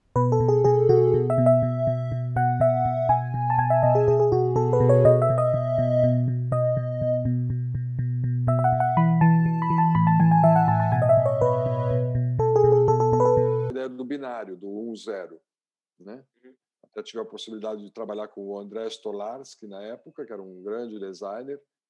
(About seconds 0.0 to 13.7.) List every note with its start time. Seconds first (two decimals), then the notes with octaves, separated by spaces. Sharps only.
0.16 B2 B4
0.32 A4
0.40 B2
0.48 G#4
0.64 B2 G#4
0.89 B2 F#4
1.14 B2
1.30 E5
1.38 B2
1.46 E5
1.62 B2
1.87 B2
2.12 B2
2.36 B2 F#5
2.60 B2 E5
2.85 B2
3.09 B2 G#5
3.34 B2
3.50 A5
3.58 B2 G#5
3.70 E5
3.83 B2 D#5
3.95 G#4
4.08 B2 G#4
4.20 G#4
4.32 B2 F#4
4.56 B2 A4
4.73 B4
4.80 B2
4.89 C#5
5.05 B2 D#5
5.22 E5
5.30 B2
5.38 D#5
5.54 B2
5.78 B2
6.04 B2
6.28 B2
6.52 B2 D#5
6.77 B2
7.02 B2
7.25 B2
7.50 B2
7.75 B2
7.99 B2
8.24 B2
8.47 B2 E5
8.59 E5
8.64 F#5
8.72 B2
8.80 F#5
8.97 E3 B5
9.21 E3 A5
9.46 E3
9.62 B5
9.70 E3
9.78 A5
9.95 A2 B5
10.07 A5
10.20 E3 G#5
10.31 G#5
10.43 E3 E5
10.56 F#5
10.68 A2 A5
10.80 A5
10.92 B2 G#5
11.02 D#5
11.09 E5
11.17 B2
11.26 C#5
11.41 B2 B4
11.66 B2
11.90 B2
12.15 B2
12.39 B2 A4
12.56 G#4
12.64 B2
12.72 G#4
12.88 B2 A4
13.00 A4
13.12 B2 A4
13.20 B4
13.25 A4
13.37 B2